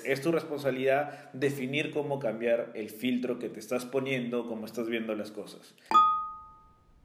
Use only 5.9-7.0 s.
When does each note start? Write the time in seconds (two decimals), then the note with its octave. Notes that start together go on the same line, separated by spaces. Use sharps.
5.91 A5 D#6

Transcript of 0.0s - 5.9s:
Es. tu responsabilidad definir cómo cambiar el filtro que te estás poniendo, cómo estás viendo las cosas.